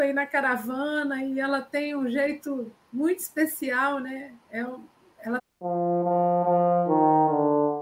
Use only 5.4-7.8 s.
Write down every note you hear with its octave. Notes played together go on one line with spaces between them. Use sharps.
F3
F3
F3
D#3
D3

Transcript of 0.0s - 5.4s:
aí na caravana, e ela tem um jeito muito especial, né? É, ela